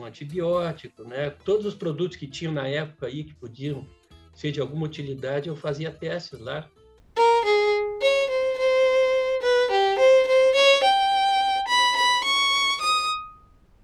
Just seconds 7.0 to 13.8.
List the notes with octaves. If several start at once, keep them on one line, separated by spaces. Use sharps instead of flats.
A#4
G#4
C#5
C5
C5
B4
G4
C5
C5
C#5
G5
B5
B5
C#6
D#6